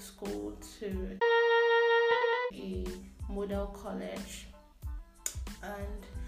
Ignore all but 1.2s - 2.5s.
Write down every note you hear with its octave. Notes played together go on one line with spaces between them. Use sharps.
A#4
B4
A#4
B4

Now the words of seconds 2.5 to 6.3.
a model college and